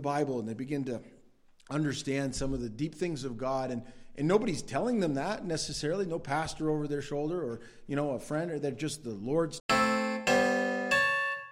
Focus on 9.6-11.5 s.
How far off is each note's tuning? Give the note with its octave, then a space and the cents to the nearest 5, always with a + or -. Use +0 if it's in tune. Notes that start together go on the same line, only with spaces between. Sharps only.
A3 -5 C4 +0 E4 +0
G3 +0 B3 +0 C5 +30
C#5 +0 A5 +0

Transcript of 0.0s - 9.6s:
Bible and they begin to understand some of the deep things of God. And, and nobody's telling them that necessarily, no pastor over their shoulder or, you know, a friend, or they're just the Lord's